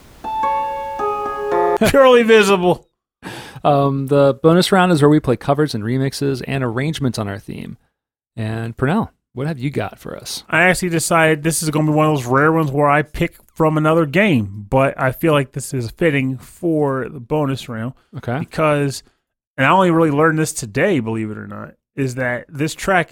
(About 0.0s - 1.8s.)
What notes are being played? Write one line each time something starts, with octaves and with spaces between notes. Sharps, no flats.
A5
C#5
G#4
G#4
F3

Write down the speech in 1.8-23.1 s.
not purely visible. Um, the bonus round is where we play covers and remixes and arrangements on our theme. And Pernell, what have you got for us? I actually decided this is going to be one of those rare ones where I pick from another game, but I feel like this is fitting for the bonus round Okay. because, and I only really learned this today, believe it or not, is that this track